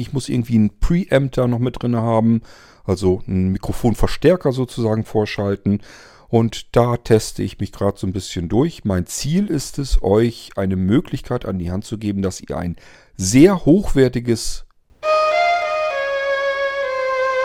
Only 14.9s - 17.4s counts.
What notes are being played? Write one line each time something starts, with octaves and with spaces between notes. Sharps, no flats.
D#5
F5
D#5
C#5
C5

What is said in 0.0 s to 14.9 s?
Ich muss irgendwie einen Preamp da noch mit drin haben. Also einen Mikrofonverstärker sozusagen vorschalten. Und da teste ich mich gerade so ein bisschen durch. Mein Ziel ist es, euch eine Möglichkeit an die Hand zu geben, dass ihr ein sehr hochwertiges